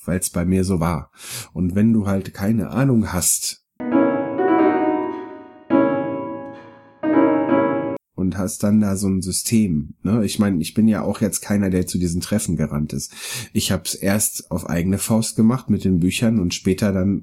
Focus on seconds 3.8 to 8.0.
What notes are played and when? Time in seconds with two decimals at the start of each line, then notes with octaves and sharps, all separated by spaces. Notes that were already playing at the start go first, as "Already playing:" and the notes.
Already playing: B3 D#4
3.92 C#4 E4
4.38 F#4
4.48 E4
4.58 D#4 F#4
5.70 C#4 E4
7.03 D#4
7.13 C#4 E4
7.49 C#4 E4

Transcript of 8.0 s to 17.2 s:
und hast dann da so ein System, ne? Ich meine, ich bin ja auch jetzt keiner, der zu diesen Treffen gerannt ist. Ich habe es erst auf eigene Faust gemacht mit den Büchern und später dann